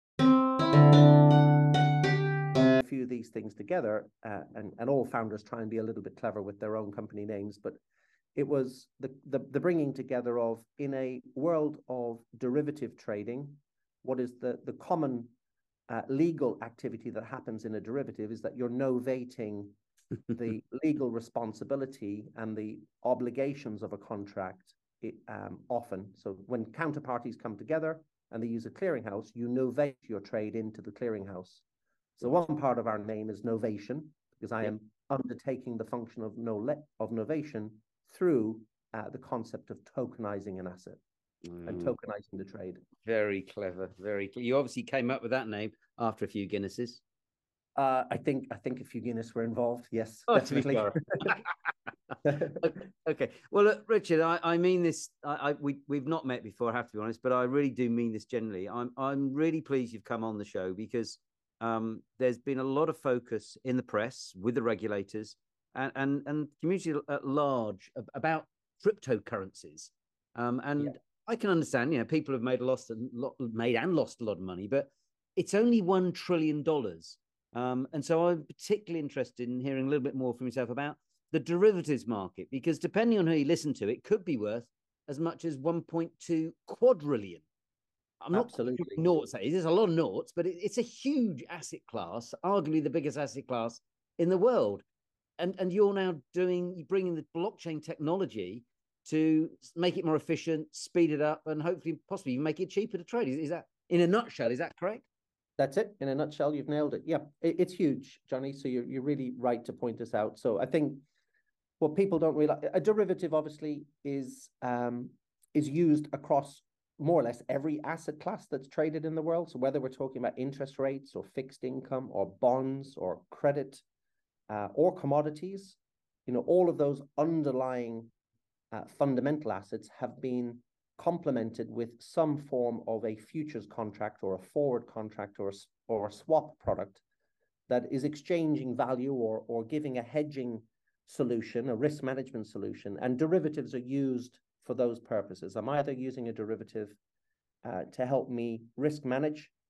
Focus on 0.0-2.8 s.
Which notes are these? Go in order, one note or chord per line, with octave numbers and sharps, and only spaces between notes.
C4
E4
D3
D4
F#5
F#5
G4
C3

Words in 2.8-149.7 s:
few of these things together. Uh, and, and all founders try and be a little bit clever with their own company names. But it was the, the, the bringing together of, in a world of derivative trading, what is the, the common uh, legal activity that happens in a derivative is that you're novating the legal responsibility and the obligations of a contract um, often. So when counterparties come together and they use a clearinghouse, you novate your trade into the clearinghouse. So one part of our name is novation because I am undertaking the function of no of novation through uh, the concept of tokenizing an asset mm. and tokenizing the trade. Very clever. Very. You obviously came up with that name after a few Guinnesses. Uh, I think I think a few Guinness were involved. Yes, Oh, definitely. okay. Well, look, Richard, I, I mean this. I, I we we've not met before. I have to be honest, but I really do mean this generally. I'm I'm really pleased you've come on the show because um, there's been a lot of focus in the press with the regulators and and and community at large about cryptocurrencies. Um, and yeah. I can understand, you know, people have made a lost and made and lost a lot of money, but it's only one trillion dollars. Um, and so I'm particularly interested in hearing a little bit more from yourself about the derivatives market, because depending on who you listen to, it could be worth as much as 1.2 quadrillion. I'm not Absolutely. noughts. There's a lot of noughts, but it, it's a huge asset class, arguably the biggest asset class in the world. And and you're now doing, bringing the blockchain technology to make it more efficient, speed it up, and hopefully, possibly, even make it cheaper to trade. Is, is that, in a nutshell, is that correct? That's it. In a nutshell, you've nailed it. Yeah, it, it's huge, Johnny. So you're you're really right to point this out. So I think what people don't realize, a derivative obviously is um, is used across more or less every asset class that's traded in the world. So whether we're talking about interest rates or fixed income or bonds or credit uh, or commodities, you know, all of those underlying uh, fundamental assets have been complemented with some form of a futures contract or a forward contract or a, or a swap product that is exchanging value or or giving a hedging solution, a risk management solution, and derivatives are used for those purposes. I'm either using a derivative uh, to help me risk manage